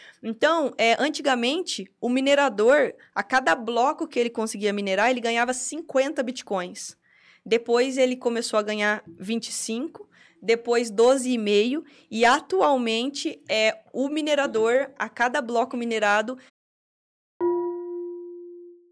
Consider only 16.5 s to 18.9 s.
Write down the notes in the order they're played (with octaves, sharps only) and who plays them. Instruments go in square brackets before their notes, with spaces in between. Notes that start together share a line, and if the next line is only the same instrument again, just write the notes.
[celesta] F4